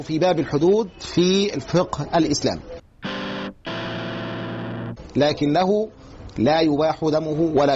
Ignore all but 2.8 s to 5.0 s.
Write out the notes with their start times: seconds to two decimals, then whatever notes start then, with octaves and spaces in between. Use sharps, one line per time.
3.05 G3 B3 D4 G4 C5
3.67 A#2 F3 F#3 A#3 C4 E4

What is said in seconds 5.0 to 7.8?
لكنه لا يباح دمه ولا